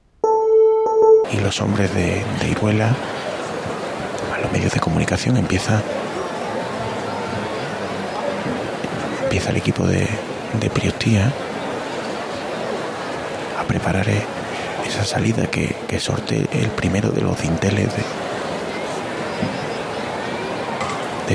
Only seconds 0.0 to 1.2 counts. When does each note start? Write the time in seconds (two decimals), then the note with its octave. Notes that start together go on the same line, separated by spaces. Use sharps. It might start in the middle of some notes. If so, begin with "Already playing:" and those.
0.24 A4
0.86 A4
1.02 A4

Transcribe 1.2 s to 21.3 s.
los hombres de, de Iruela medios de comunicación empieza empieza el equipo de, de Priostía a preparar esa salida que, que sorte el primero de los dinteles de, de